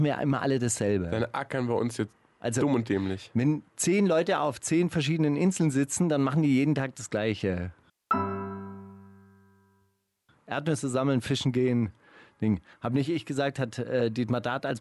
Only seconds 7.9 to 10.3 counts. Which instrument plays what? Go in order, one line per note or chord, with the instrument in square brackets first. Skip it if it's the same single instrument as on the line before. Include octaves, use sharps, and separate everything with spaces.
[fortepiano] G2 B5 E6